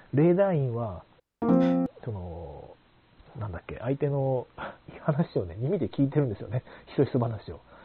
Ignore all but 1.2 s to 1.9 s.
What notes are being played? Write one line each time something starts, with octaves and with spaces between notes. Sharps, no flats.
A#3
F3 C4